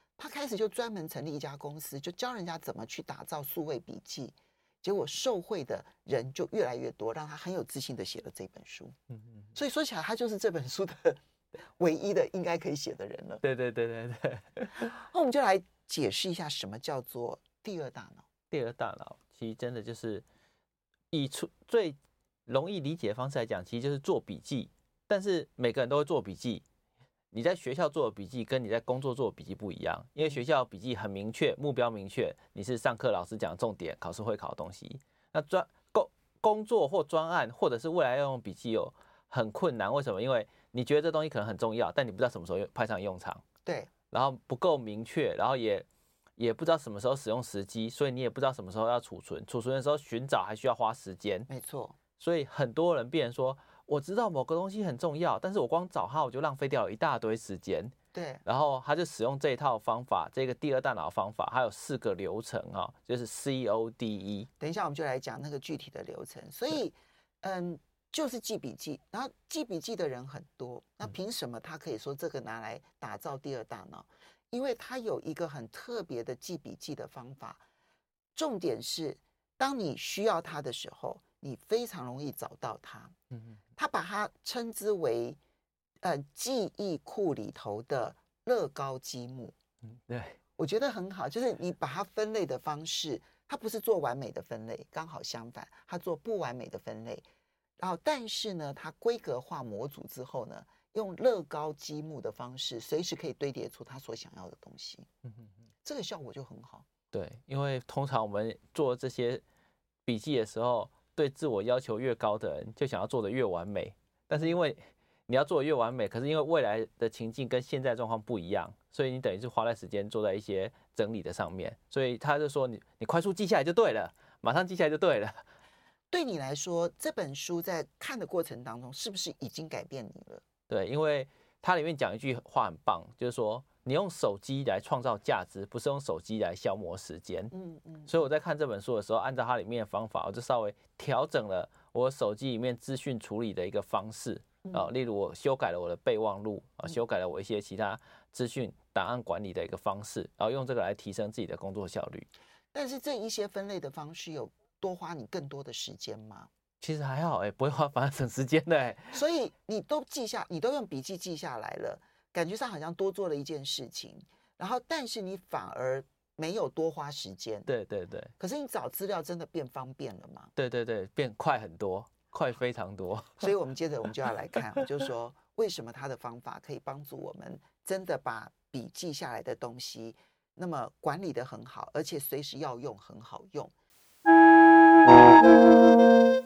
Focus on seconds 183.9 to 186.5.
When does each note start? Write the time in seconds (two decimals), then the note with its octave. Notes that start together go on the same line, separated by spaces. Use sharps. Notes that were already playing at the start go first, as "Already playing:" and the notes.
184.27 E4 G#5
185.07 B2 A#5
185.43 A#3 C5
185.98 C5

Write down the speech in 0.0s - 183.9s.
他开始就专门成立一家公司，就教人家怎么去打造数位笔记，结果受惠的人就越来越多，让他很有自信的写了这本书。嗯嗯，所以说起来，他就是这本书的唯一的应该可以写的人了。对对对对对。那我们就来解释一下什么叫做第二大脑。第二大脑其实真的就是以出最容易理解的方式来讲，其实就是做笔记。但是每个人都会做笔记。你在学校做的笔记跟你在工作做的笔记不一样，因为学校笔记很明确，目标明确，你是上课老师讲重点，考试会考的东西。那专工工作或专案，或者是未来要用笔记有很困难，为什么？因为你觉得这东西可能很重要，但你不知道什么时候派上用场。对，然后不够明确，然后也也不知道什么时候使用时机，所以你也不知道什么时候要储存，储存的时候寻找还需要花时间。没错。所以很多人变成说，我知道某个东西很重要，但是我光找它，我就浪费掉了一大堆时间。对，然后他就使用这一套方法，这个第二大脑方法，还有四个流程啊，就是 C O D E。等一下我们就来讲那个具体的流程。所以，嗯，就是记笔记，然后记笔记的人很多，那凭什么他可以说这个拿来打造第二大脑？因为他有一个很特别的记笔记的方法。重点是，当你需要它的时候，你非常容易找到它。嗯，他把它称之为。呃，记忆库里头的乐高积木，嗯，对，我觉得很好。就是你把它分类的方式，它不是做完美的分类，刚好相反，它做不完美的分类。然后，但是呢，它规格化模组之后呢，用乐高积木的方式，随时可以堆叠出他所想要的东西。嗯嗯嗯，这个效果就很好。对，因为通常我们做这些笔记的时候，对自我要求越高的人，就想要做的越完美。但是因为你要做的越完美，可是因为未来的情境跟现在状况不一样，所以你等于是花了时间做在一些整理的上面。所以他就说你你快速记下来就对了，马上记下来就对了。对你来说，这本书在看的过程当中，是不是已经改变你了？对，因为它里面讲一句话很棒，就是说你用手机来创造价值，不是用手机来消磨时间。嗯嗯。所以我在看这本书的时候，按照它里面的方法，我就稍微调整了我手机里面资讯处理的一个方式。啊，例如我修改了我的备忘录啊，修改了我一些其他资讯档案管理的一个方式，然后用这个来提升自己的工作效率。但是这一些分类的方式有多花你更多的时间吗？其实还好，哎，不会花，反而省时间的，哎。所以你都记下，你都用笔记记下来了，感觉上好像多做了一件事情，然后但是你反而没有多花时间。对对对。可是你找资料真的变方便了吗？对对对，变快很多。快非常多，所以我们接着我们就要来看，就是说为什么他的方法可以帮助我们真的把笔记下来的东西，那么管理得很好，而且随时要用很好用，